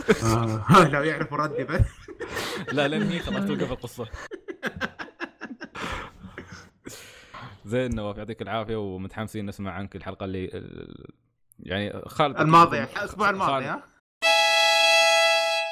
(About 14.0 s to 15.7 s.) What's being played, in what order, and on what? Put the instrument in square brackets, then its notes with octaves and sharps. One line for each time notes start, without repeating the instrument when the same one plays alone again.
[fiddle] E5 G#5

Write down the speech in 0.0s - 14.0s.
لو يعرفوا ردي بس. لا لأن هي خلاص توقف القصة. زين نواف يعطيك العافية ومتحمسين نسمع عنك الحلقة اللي ال- يعني خالد الماضي الأسبوع الماضي ها؟